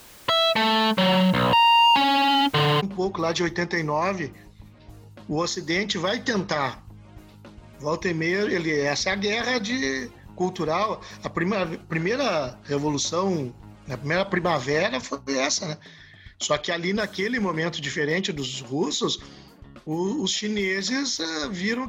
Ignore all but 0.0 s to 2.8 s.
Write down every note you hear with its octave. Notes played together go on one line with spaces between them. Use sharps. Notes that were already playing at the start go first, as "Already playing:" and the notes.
E5
A3
F#3
B1
A#5
C#4
D3